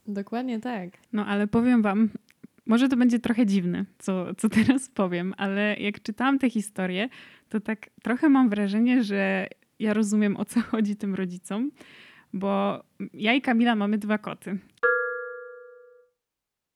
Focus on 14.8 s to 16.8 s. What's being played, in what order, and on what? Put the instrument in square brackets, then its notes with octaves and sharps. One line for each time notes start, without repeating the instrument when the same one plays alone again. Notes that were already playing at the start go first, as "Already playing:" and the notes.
[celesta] A#4 B4 D6 F6 G#6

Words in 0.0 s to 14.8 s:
Dokładnie tak. No ale powiem wam, może to będzie trochę dziwne, co, co teraz powiem, ale jak czytałam tę historię, to tak trochę mam wrażenie, że rozumiem o co chodzi tym rodzicom, bo ja i Kamila mamy dwa koty.